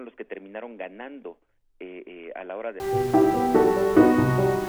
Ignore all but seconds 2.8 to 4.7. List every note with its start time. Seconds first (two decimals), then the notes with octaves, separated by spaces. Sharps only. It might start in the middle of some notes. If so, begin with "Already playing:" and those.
Already playing: G4
2.92 B2
3.13 G3 E4 G4
3.34 B3
3.54 G3 F#4 A4
3.76 G3
3.96 B3 D#4 F#4
4.18 C2
4.38 G3